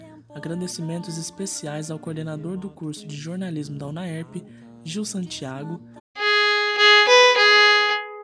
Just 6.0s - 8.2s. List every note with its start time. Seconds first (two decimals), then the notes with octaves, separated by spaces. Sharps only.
6.18 G#4
6.77 G#4
7.08 B4
7.37 G#4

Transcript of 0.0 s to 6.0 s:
Agradecimentos especiais ao coordenador do curso de jornalismo da UNAERP, Gil Santiago,